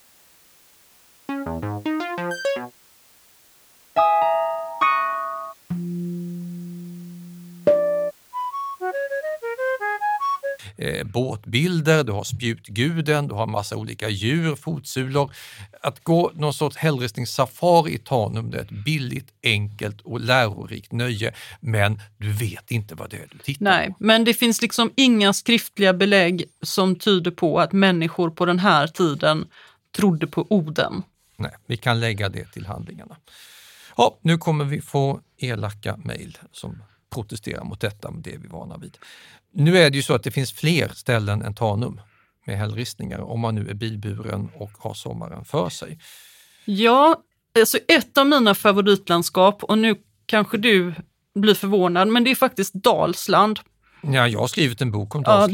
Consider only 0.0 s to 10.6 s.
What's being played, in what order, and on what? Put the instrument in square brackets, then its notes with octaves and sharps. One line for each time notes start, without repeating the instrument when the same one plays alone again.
[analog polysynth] C#4
E2
G#2
D#4
F4
F3
G6
C#5
B2
[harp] E5 G#5 D#6
A#5
C#6 D#6 F#6 A#6 C#7 D#7
[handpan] F3
D5
[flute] B5
C#6
F#4
C#5
C#5
D#5
A#4
C5
G#4
G#5
C#6
C#5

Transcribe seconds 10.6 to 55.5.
eh, båtbilder, du har spjutguden, du har massa olika djur, fotsulor. Att gå någon sorts hällristningssafari i Tanum, det är ett billigt, enkelt och lärorikt nöje. Men du vet inte vad det är du tittar Nej, på. men det finns liksom inga skriftliga belägg som tyder på att människor på den här tiden trodde på Oden. Nej, vi kan lägga det till handlingarna. Ja, nu kommer vi få elaka mejl som protesterar mot detta, men det är vi vana vid. Nu är det ju så att det finns fler ställen än Tanum med hällristningar om man nu är bilburen och har sommaren för sig. Ja, alltså ett av mina favoritlandskap och nu kanske du blir förvånad, men det är faktiskt Dalsland. Ja, jag har skrivit en bok om Ja, Dalsland.